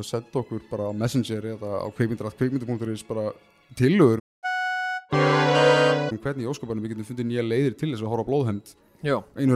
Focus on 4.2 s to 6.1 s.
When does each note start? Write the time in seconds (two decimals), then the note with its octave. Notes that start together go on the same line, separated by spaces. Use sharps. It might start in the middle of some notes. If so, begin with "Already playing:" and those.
4.44 F#5
5.13 D3 C4 G4 A#4 B4 C#5 C6
5.54 D#4 F6 G6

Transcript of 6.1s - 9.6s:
um hvernig í óskapanum við getum fundið nýja leiðir til þess að horfa á blóðhemd Já, einu